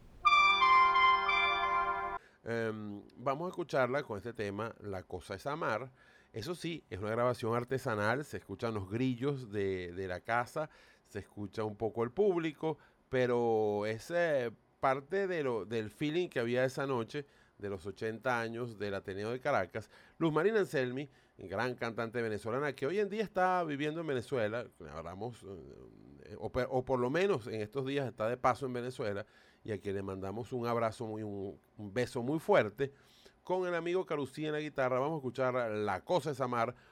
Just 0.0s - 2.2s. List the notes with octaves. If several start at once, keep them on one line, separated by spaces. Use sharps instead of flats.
G3 F4 D6
C6
C6
D6
C6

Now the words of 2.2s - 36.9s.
Em, vamos a escucharla con este tema, La Cosa es Amar. Eso sí, es una grabación artesanal, se escuchan los grillos de, de la casa, se escucha un poco el público, pero es eh, parte de lo, del feeling que había esa noche de los 80 años del Ateneo de Caracas, Luz Marina Anselmi, gran cantante venezolana que hoy en día está viviendo en Venezuela, hablamos, eh, o, por lo menos en estos días está de paso en Venezuela, y a quien le mandamos un abrazo, muy, un beso muy fuerte. Con el amigo Carucí en la guitarra, vamos a escuchar La Cosa es Amar